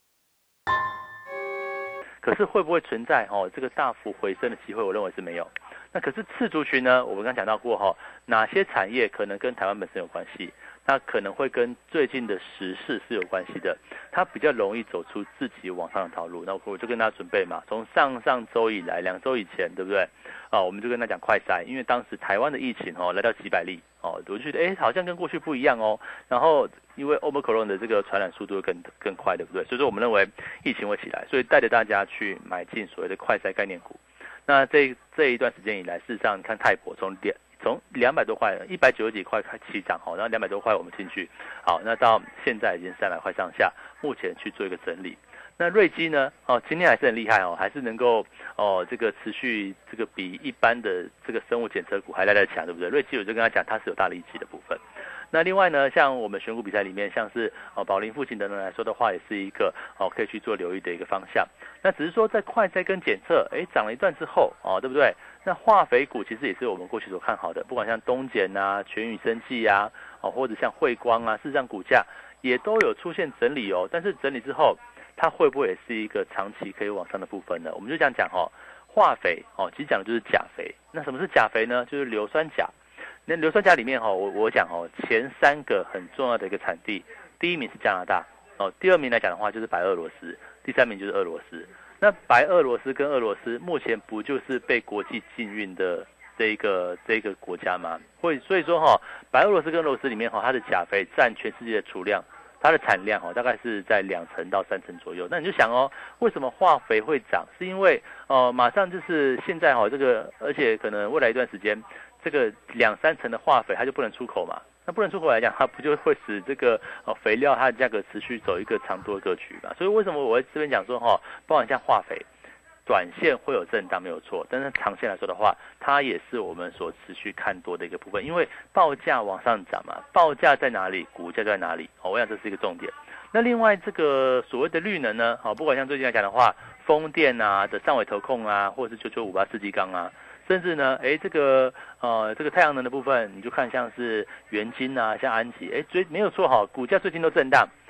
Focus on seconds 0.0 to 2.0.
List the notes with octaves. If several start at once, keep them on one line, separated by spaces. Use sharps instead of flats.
C6 A6
G4 C#5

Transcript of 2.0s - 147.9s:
可是会不会存在哦这个大幅回升的机会？我认为是没有。那可是次族群呢？我们刚讲到过哈，哪些产业可能跟台湾本身有关系？那可能会跟最近的时事是有关系的。它比较容易走出自己往上的套路。那我就跟他准备嘛，从上上周以来，两周以前，对不对？啊，我们就跟他讲快筛，因为当时台湾的疫情哦来到几百例。哦，我就觉得哎，好像跟过去不一样哦。然后因为欧 r 克 n 的这个传染速度更更快，对不对？所以说我们认为疫情会起来，所以带着大家去买进所谓的快筛概念股。那这这一段时间以来，事实上看泰博从两从两百多块，一百九十几块开起涨，哦，然后两百多块我们进去，好，那到现在已经三百块上下，目前去做一个整理。那瑞基呢？哦，今天还是很厉害哦，还是能够哦，这个持续这个比一般的这个生物检测股还来得强，对不对？瑞基我就跟他讲，它是有大力气的部分。那另外呢，像我们选股比赛里面，像是哦宝林、父亲等等来说的话，也是一个哦可以去做留意的一个方向。那只是说在快筛跟检测，哎，涨了一段之后，哦，对不对？那化肥股其实也是我们过去所看好的，不管像东碱啊、全宇生技啊，哦，或者像汇光啊，事实上股价也都有出现整理哦。但是整理之后。它会不会也是一个长期可以往上的部分呢？我们就这样讲哦，化肥哦，其实讲的就是钾肥。那什么是钾肥呢？就是硫酸钾。那硫酸钾里面哈，我我讲哦，前三个很重要的一个产地，第一名是加拿大哦，第二名来讲的话就是白俄罗斯，第三名就是俄罗斯。那白俄罗斯跟俄罗斯目前不就是被国际禁运的这一个这个国家吗？会所以说哈，白俄罗斯跟俄罗斯里面哈，它的钾肥占全世界的储量。它的产量哦，大概是在两成到三成左右。那你就想哦，为什么化肥会涨？是因为哦，马上就是现在哈，这个而且可能未来一段时间，这个两三成的化肥它就不能出口嘛。那不能出口来讲，它不就会使这个哦肥料它的价格持续走一个长多格局嘛？所以为什么我会这边讲说哈，包含像化肥。短线会有震荡没有错，但是长线来说的话，它也是我们所持续看多的一个部分，因为报价往上涨嘛，报价在哪里，股价在哪里，哦，我想这是一个重点。那另外这个所谓的绿能呢，好，不管像最近来讲的话，风电啊的上尾投控啊，或者是九九五八四季钢啊，甚至呢，哎，这个呃这个太阳能的部分，你就看像是元晶啊，像安吉，哎，最没有错哈，股价最近都震荡，